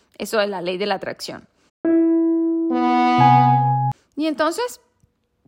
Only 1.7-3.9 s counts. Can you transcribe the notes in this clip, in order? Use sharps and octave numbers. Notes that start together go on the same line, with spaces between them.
E4
B3
C3 G#5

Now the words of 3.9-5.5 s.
Y entonces